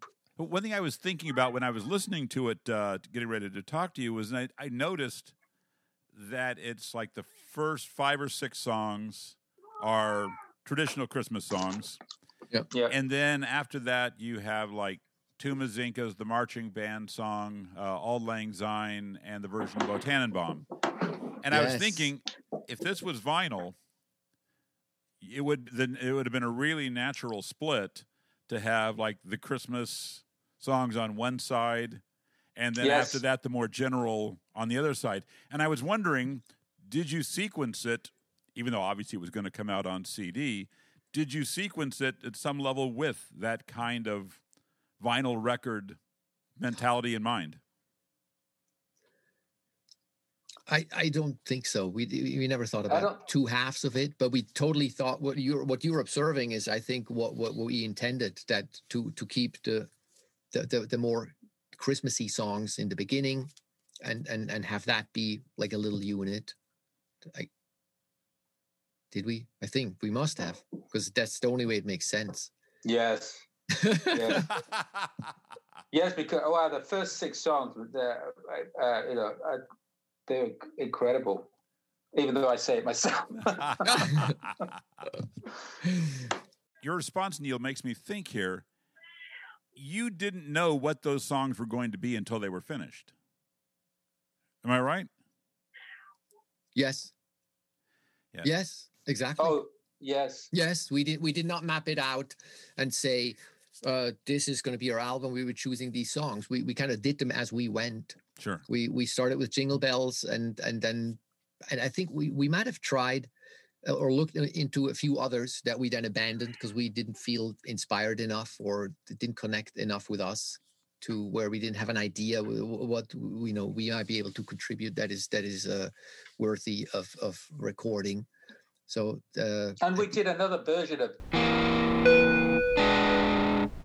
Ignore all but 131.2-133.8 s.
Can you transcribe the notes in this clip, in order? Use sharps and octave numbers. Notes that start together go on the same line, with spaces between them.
E3 A#3
B4
G#3 D4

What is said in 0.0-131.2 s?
one thing I was thinking about when I was listening to it, uh, getting ready to talk to you, was I, I noticed that it's like the first five or six songs are traditional Christmas songs, Yeah. and then after that you have like two Mazinkas, the marching band song, uh, "Auld Lang Syne," and the version of "O Tannenbaum." And I was thinking, if this was vinyl, it would then it would have been a really natural split to have like the Christmas songs on one side, and then Yes. after that the more general on the other side. And I was wondering, did you sequence it, even though obviously it was going to come out on CD? Did you sequence it at some level with that kind of vinyl record mentality in mind? I, I don't think so. We we never thought about two halves of it, but we totally thought what you're what you're observing is I think what what we intended that to to keep the the the, the more Christmassy songs in the beginning, and and and have that be like a little unit. I, did we? I think we must have because that's the only way it makes sense. Yes. Yes. yes, because oh, wow, the first six songs, they're, uh, you know, uh, they're incredible. Even though I say it myself. Your response, Neil, makes me think here. You didn't know what those songs were going to be until they were finished. Am I right? yes. Yeah. Yes. Exactly. oh, yes. Yes, we did. We did not map it out and say uh, this is going to be our album. We were choosing these songs. We we kind of did them as we went. Sure. We we started with Jingle Bells, and and then and I think we we might have tried or looked into a few others that we then abandoned because we didn't feel inspired enough or didn't connect enough with us to where we didn't have an idea wh- wh- what you know we might be able to contribute that is that is uh, worthy of of recording. So uh, And we did another version of.